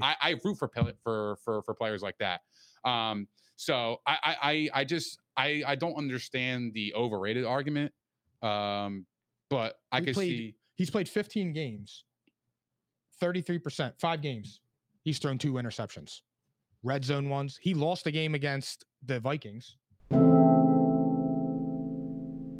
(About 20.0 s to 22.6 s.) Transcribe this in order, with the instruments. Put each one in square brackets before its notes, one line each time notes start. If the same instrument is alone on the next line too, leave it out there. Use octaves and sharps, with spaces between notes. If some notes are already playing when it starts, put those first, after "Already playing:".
[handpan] C#3 E3 A3 C4 E5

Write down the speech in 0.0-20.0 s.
So I, I root for for for for players like that. Um. So I I I, just I I don't understand the overrated argument. Um. But I can played- see. He's played 15 games, 33%, five games. He's thrown two interceptions, red zone ones. He lost the game against the Vikings,